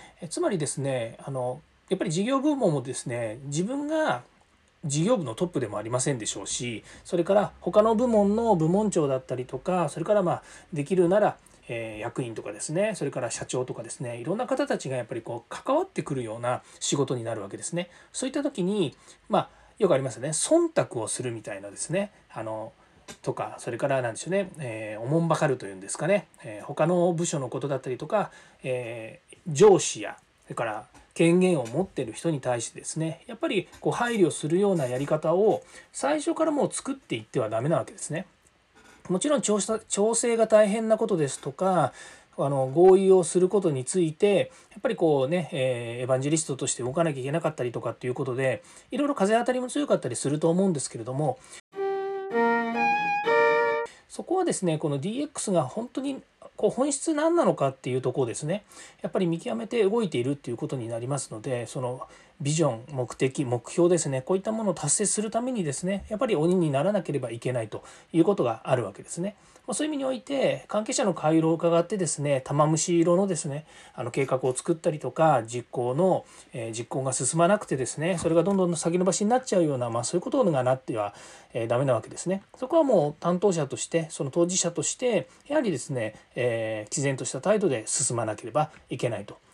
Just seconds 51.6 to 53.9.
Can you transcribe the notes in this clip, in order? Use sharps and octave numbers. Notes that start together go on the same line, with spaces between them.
G4
A#3 A#4
G#5
A#4 D5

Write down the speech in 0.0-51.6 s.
えつまりですね、あの、やっぱり事業部門もですね、自分が事業部のトップでもありませんでしょうし、それから他の部門の部門長だったりとか、それからまあ、できるなら、え役員とかですね、それから社長とかですね、いろんな方たちがやっぱりこう関わってくるような仕事になるわけですね。そういった時に、まあ、よくありますよね。忖度をするみたいなですね。あの、とか、それから何でしょうね、えー、おもんばかるというんですかね、えー、他の部署のことだったりとか、えー、上司や、それから権限を持ってる人に対してですね、やっぱりこう配慮するようなやり方を最初からもう作っていってはダメなわけですね。もちろん調整が大変なことですとか、あの合意をすることについてやっぱりこうね、えー、エヴァンジェリストとして動かなきゃいけなかったりとかっていうことでいろいろ風当たりも強かったりすると思うんですけれども